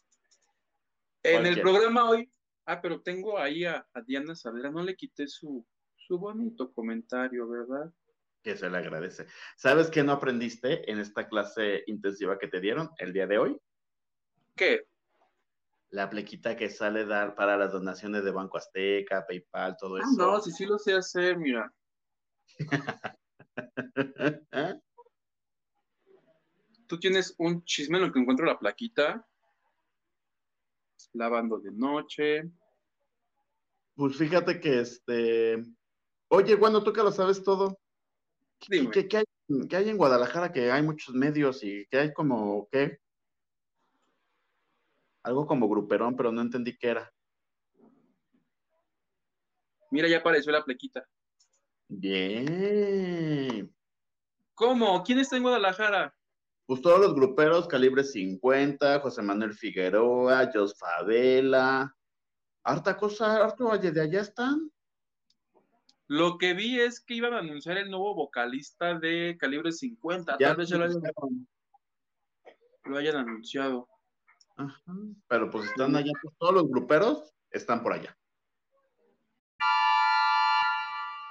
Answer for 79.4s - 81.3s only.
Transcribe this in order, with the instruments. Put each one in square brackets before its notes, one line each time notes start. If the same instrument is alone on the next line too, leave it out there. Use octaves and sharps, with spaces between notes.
[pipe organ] A5 B5 D6 F6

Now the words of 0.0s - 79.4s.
En ¿Cuál el programa hoy, ah, pero tengo ahí a, a Diana Saavedra, no le quité su, su bonito comentario, ¿verdad? Que se le agradece. ¿Sabes qué no aprendiste en esta clase intensiva que te dieron el día de hoy? ¿Qué? La plequita que sale dar para las donaciones de Banco Azteca, PayPal, todo Ah, eso. no, si sí lo sé hacer, mira. Tú tienes un chisme en lo que encuentro la plaquita. Lavando de noche. Pues fíjate que este. Oye, bueno, tú que lo sabes todo. Dime. ¿Qué, qué hay, qué hay en Guadalajara? Que hay muchos medios y que hay como, ¿qué? Algo como gruperón, pero no entendí qué era. Mira, ya apareció la plaquita. Bien. ¿Cómo? ¿Quién está en Guadalajara? Pues todos los gruperos, calibre 50, José Manuel Figueroa, Jos Favela, harta cosa, harto, oye, de allá están. Lo que vi es que iban a anunciar el nuevo vocalista de calibre 50. Ya Tal vez ya lo hayan, lo hayan anunciado. Ajá, Pero pues están allá, pues, todos los gruperos están por allá.